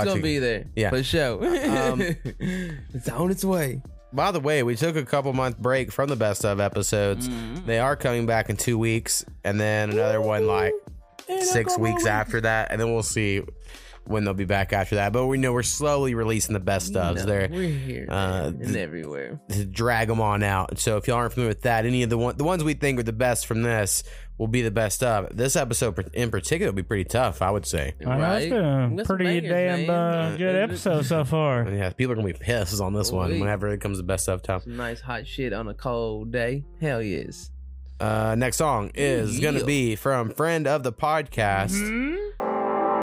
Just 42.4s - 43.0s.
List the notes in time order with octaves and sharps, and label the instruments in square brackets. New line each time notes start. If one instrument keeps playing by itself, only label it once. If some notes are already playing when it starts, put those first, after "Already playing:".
Already playing: [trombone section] A2 E3 G3 C4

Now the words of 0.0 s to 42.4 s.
It's gonna to, be there. Yeah, For sure. Um, it's on its way. By the way, we took a couple month break from the best of episodes. Mm-hmm. They are coming back in two weeks, and then another one like six weeks after that, and then we'll see when they'll be back after that. But we know we're slowly releasing the best ofs. No, They're we're here uh, man, and everywhere. to drag them on out. So if y'all aren't familiar with that, any of the one the ones we think are the best from this will be the best of. This episode in particular will be pretty tough, I would say. I know it's been a pretty damn uh, good episode so far. Yeah, people are gonna be pissed on this one whenever it comes to best of time. Some nice hot shit on a cold day. Hell yes. Uh, next song is gonna be from friend of the podcast, Mm-hmm.